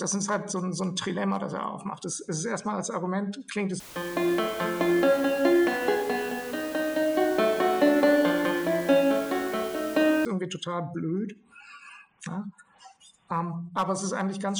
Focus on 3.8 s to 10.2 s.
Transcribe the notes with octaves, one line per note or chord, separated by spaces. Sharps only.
F3
F4
A3
F3
F4
C#4
C#4
F4
B3
G#4
B3
B3
D#4
D#4
D#4
F#4
A3
F#4
D4
D4
F3
F3
E4
C#4
A3
F#4
A3
D#4
D#4